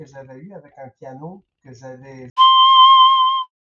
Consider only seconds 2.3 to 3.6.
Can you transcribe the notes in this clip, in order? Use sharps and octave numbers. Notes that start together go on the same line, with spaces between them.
C6